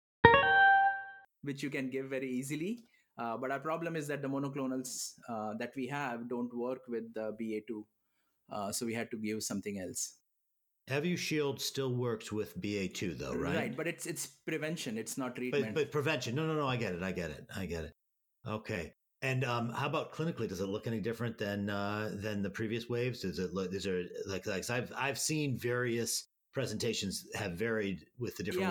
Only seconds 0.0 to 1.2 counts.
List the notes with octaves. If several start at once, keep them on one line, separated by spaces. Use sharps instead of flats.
A#4
C#5
G5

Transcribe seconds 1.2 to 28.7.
which you can give very easily uh, but our problem is that the monoclonals uh, that we have don't work with the ba2 uh, so we had to give something else Evusheld still works with BA2 though, right? Right, but it's it's prevention. It's not treatment. But, but prevention. No, no, no. I get it. I get it. I get it. Okay. And um, how about clinically? Does it look any different than uh, than the previous waves? Does it look? Is there like like I've I've seen various presentations have varied with the different yeah,